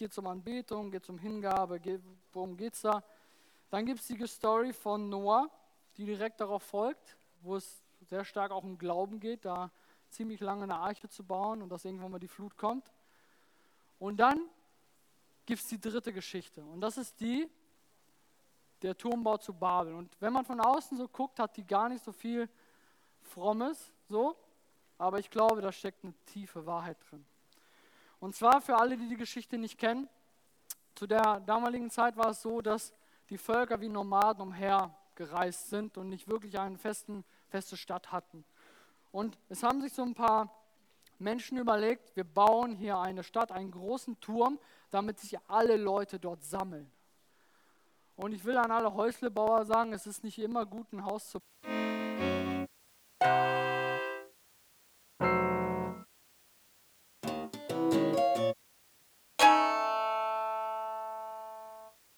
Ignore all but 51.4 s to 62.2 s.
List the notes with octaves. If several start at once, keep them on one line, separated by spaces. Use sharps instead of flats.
A3 C4 D#4
F#2 C#4 F#4
C3 E4 G4 C5 F#5
F1 F#3 C5 E6 C7
D#2 D#3
D4
C3 E3 B3
B2 D#3 G#3 C#4
C#5 F5
A#2 C#5 D5
A3 C#4 D#4 G#5